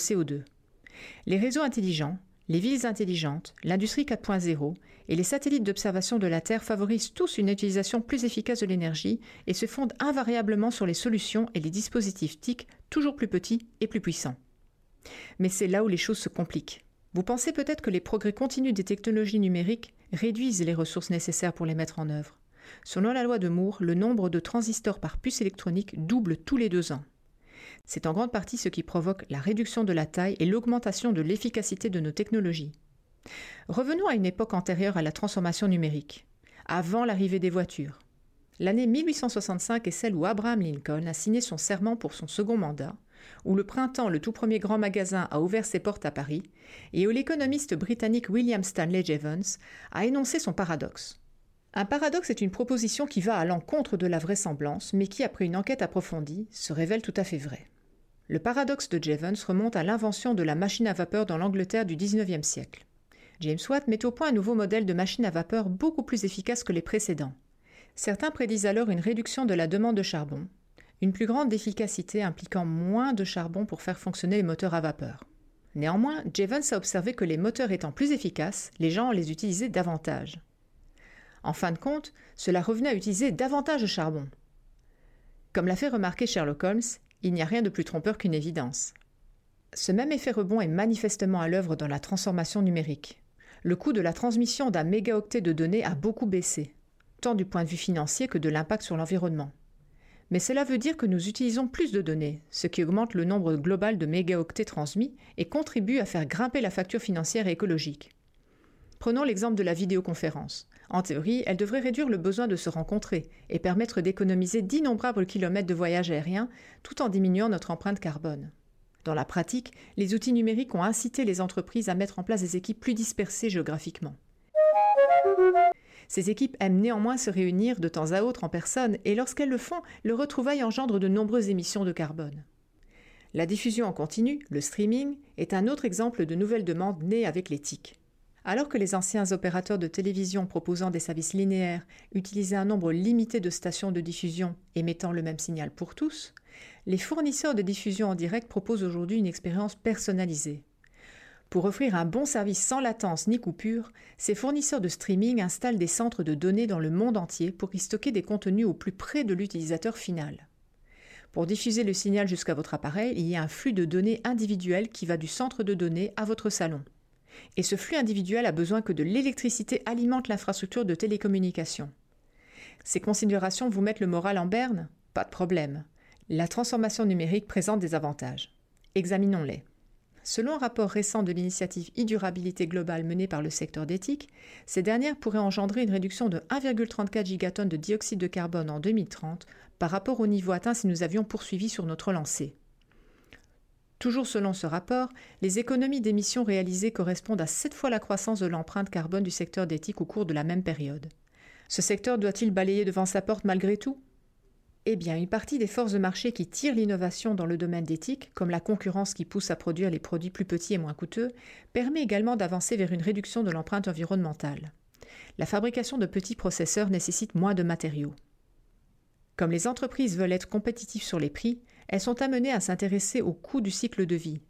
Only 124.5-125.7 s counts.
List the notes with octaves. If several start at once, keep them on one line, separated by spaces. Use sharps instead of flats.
D#5
G#5
C#5
F5
G4
F#4
F5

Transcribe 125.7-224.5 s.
Ces équipes aiment néanmoins se réunir de temps à autre en personne et lorsqu'elles le font, le retrouvail engendre de nombreuses émissions de carbone. La diffusion en continu, le streaming, est un autre exemple de nouvelles demandes nées avec l'éthique. Alors que les anciens opérateurs de télévision proposant des services linéaires utilisaient un nombre limité de stations de diffusion émettant le même signal pour tous, les fournisseurs de diffusion en direct proposent aujourd'hui une expérience personnalisée. Pour offrir un bon service sans latence ni coupure, ces fournisseurs de streaming installent des centres de données dans le monde entier pour y stocker des contenus au plus près de l'utilisateur final. Pour diffuser le signal jusqu'à votre appareil, il y a un flux de données individuel qui va du centre de données à votre salon. Et ce flux individuel a besoin que de l'électricité alimente l'infrastructure de télécommunication. Ces considérations vous mettent le moral en berne? Pas de problème. La transformation numérique présente des avantages. Examinons-les. Selon un rapport récent de l'initiative e-durabilité globale menée par le secteur d'éthique, ces dernières pourraient engendrer une réduction de 1,34 gigatonnes de dioxyde de carbone en 2030 par rapport au niveau atteint si nous avions poursuivi sur notre lancée. Toujours selon ce rapport, les économies d'émissions réalisées correspondent à 7 fois la croissance de l'empreinte carbone du secteur d'éthique au cours de la même période. Ce secteur doit-il balayer devant sa porte malgré tout? Eh bien, une partie des forces de marché qui tirent l'innovation dans le domaine d'éthique, comme la concurrence qui pousse à produire les produits plus petits et moins coûteux, permet également d'avancer vers une réduction de l'empreinte environnementale. La fabrication de petits processeurs nécessite moins de matériaux. Comme les entreprises veulent être compétitives sur les prix, elles sont amenées à s'intéresser au coût du cycle de vie,